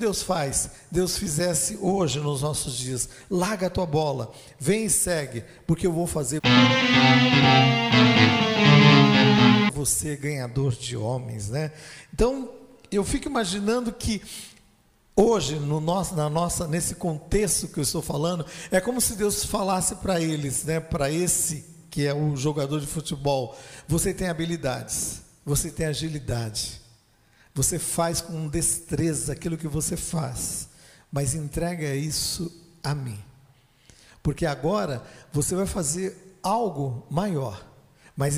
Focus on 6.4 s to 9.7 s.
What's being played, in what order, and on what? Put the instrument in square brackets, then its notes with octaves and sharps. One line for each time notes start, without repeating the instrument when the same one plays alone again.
[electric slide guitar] B2 [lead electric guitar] B3
[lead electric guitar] C4
C4
B3
[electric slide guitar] C3
C#3
[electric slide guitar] C3 [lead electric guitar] A#3
[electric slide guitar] B2 [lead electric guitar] A3
[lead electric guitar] A#3
[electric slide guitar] A2 [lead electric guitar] B3
[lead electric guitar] A#3
A3
G#3
[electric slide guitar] D3
[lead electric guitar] G#3
[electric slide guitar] D3
C#3
C3
B2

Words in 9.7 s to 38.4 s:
você ganhador de homens, né? Então, eu fico imaginando que hoje, no nosso, na nossa, nesse contexto que eu estou falando, é como se Deus falasse para eles, né, para esse que é o jogador de futebol, você tem habilidades, você tem agilidade, você faz com destreza aquilo que você faz mas entrega isso a mim. Porque agora você vai fazer algo maior. Mas